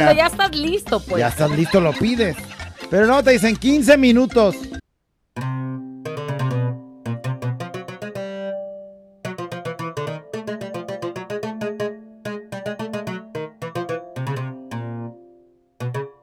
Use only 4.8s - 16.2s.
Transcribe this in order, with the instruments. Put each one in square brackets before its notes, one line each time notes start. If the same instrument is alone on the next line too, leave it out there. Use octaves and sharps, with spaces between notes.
[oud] B2
C3
D#3
D3
C#3
C3
B2
A#2
C3
B2
F3
F#3
F#3
G#3
G3
F#3
F3
F3
E3
E3
D3
D#3
A3
G#3
G3
F3
G3
F3
F#3
G#3
A3
G#3
G#3
G#3
G3
G#3
A3
G#3
F#3
D#3
E3
F3
E3
C3
C#3
C3
A#2
B2
C#3